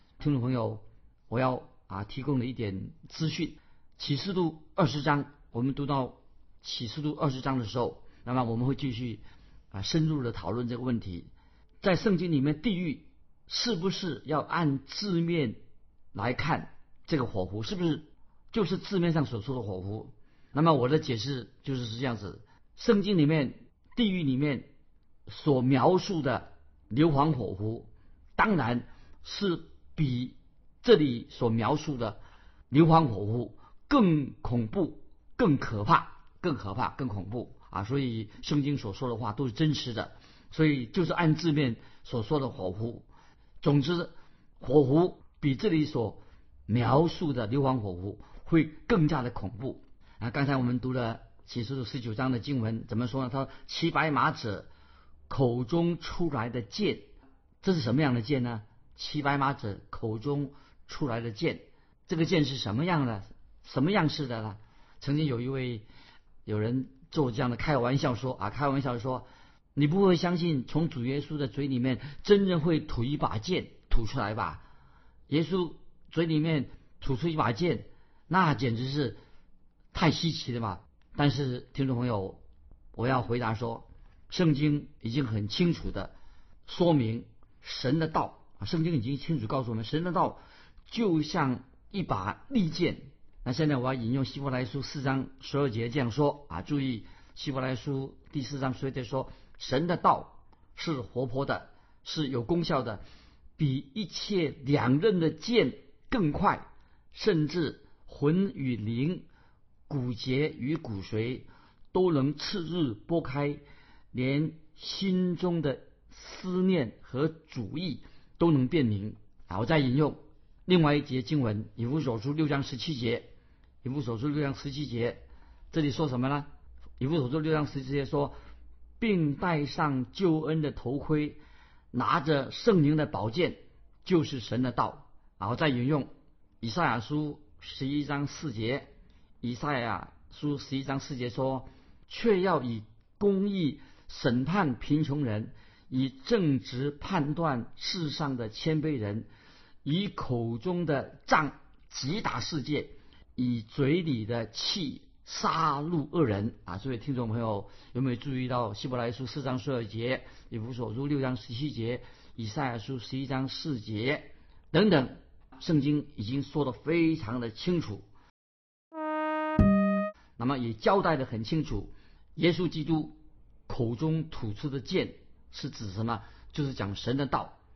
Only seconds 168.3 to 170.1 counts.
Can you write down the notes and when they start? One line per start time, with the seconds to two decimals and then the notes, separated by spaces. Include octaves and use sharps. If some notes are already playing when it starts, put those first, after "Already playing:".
168.94 D#4
169.59 G3 D#5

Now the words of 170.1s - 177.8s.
那么也交代的很清楚，耶稣基督口中吐出的剑是指什么？就是讲神的道，